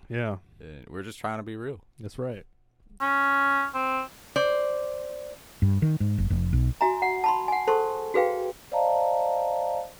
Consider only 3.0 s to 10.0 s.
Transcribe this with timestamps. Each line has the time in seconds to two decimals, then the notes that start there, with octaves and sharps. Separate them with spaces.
3.01 C#4
3.74 C4
4.36 C5 D5
5.62 G2
5.82 D#3
6.00 G#2
6.18 F#1
6.30 F1
6.53 B1
6.81 F#4 E5 G#5 A#5
7.02 F#5
7.24 A5 B5 C6
7.48 F#5 G#5
7.67 G#4 A4 C5 A5 C6 C#6
8.14 F#4 G#4 B4 F5 G5
8.71 C5 D5 D#5 F5 A5 A#5